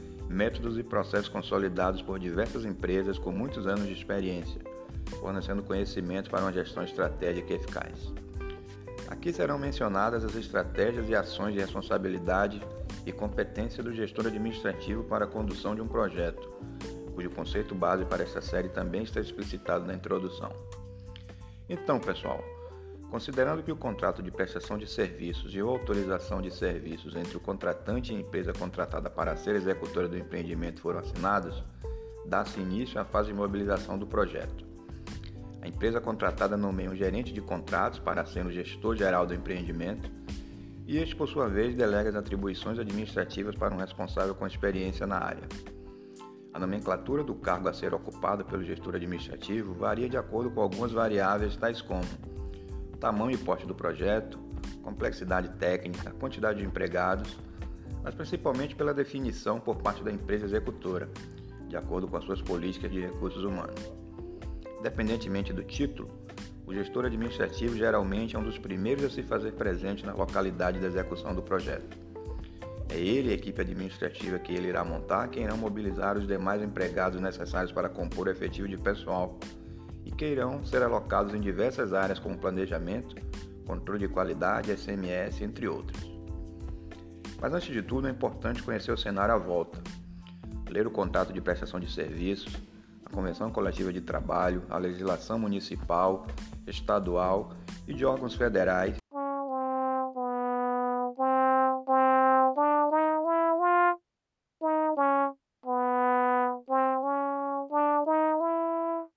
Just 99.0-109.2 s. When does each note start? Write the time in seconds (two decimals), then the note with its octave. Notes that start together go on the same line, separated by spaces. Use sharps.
99.14 C#4
99.48 C4
100.16 B3
101.19 C4
101.88 C4
102.57 D4
102.91 D#4
103.25 E4
103.59 F4
104.62 D#4
104.97 C#4
105.66 B3
106.69 C4
107.03 C#4
107.71 D4
108.06 D#4
108.40 E4